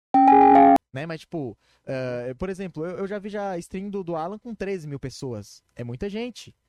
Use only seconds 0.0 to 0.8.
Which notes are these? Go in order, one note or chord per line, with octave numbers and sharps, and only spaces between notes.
C#4 G5
G#5
G#4
G5
C#4 F5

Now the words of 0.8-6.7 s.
Né? Mas, tipo, eh, por exemplo, eu, eu já vi já stream do, do Alan com 13 mil pessoas. É muita gente.